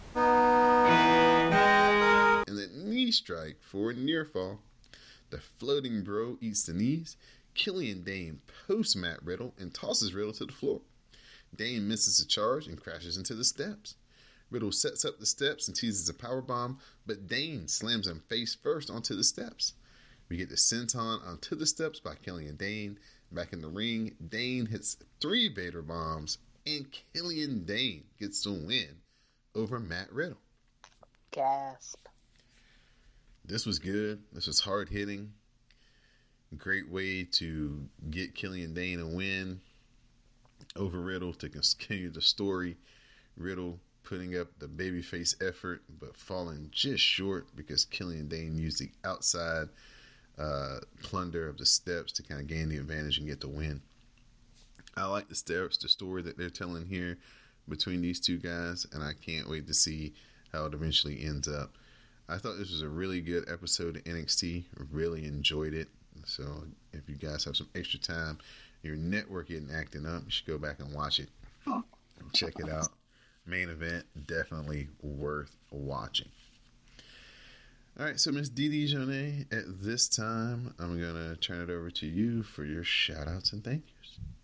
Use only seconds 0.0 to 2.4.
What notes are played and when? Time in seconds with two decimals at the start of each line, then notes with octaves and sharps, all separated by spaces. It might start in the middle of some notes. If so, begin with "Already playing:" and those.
0.16 B3 D#4
0.84 E3 B4
1.52 G#3 D#5 G5
2.01 A#4 D#6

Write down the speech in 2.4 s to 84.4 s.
and the knee strike for a near fall. The floating bro eats the knees. Killian Dain posts Matt Riddle and tosses Riddle to the floor. Dain misses a charge and crashes into the steps. Riddle sets up the steps and teases a power bomb, but Dain slams him face first onto the steps. We get the senton onto the steps by Killian Dain. Back in the ring, Dain hits three Vader bombs, and Killian Dane gets the win over Matt Riddle. Gasp. This was good. This was hard hitting. Great way to get Killian Dain a win over Riddle to continue the story. Riddle putting up the babyface effort, but falling just short because Killian Dain used the outside uh, plunder of the steps to kind of gain the advantage and get the win. I like the steps, the story that they're telling here between these two guys, and I can't wait to see how it eventually ends up. I thought this was a really good episode of NXT. Really enjoyed it. So if you guys have some extra time, your network getting acting up, you should go back and watch it. Check it out main event definitely worth watching. All right, so Miss DeeDee Jonee, at this time, I'm going to turn it over to you for your shout outs and thank yous.